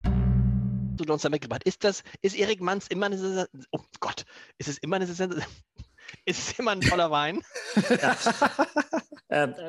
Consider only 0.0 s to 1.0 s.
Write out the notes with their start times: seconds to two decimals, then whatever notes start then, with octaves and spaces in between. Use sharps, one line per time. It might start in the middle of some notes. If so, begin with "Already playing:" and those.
0.04 B1 G3